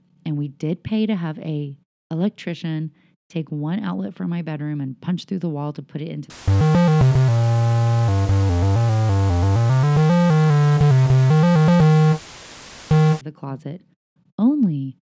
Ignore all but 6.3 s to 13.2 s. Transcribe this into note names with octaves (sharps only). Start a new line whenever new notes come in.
G2
D#3
F3
D#3
C3
C3
A#2
G2
G2
F2
G2
A#2
A2
G2
F2
G2
A#2
C3
D3
D#3
F3
D#3
D3
D3
C3
C3
D#3
F3
D#3
F3
D#3
D#3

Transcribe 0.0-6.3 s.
And we did pay to have a electrician take one outlet from my bedroom and punch through the wall to put it into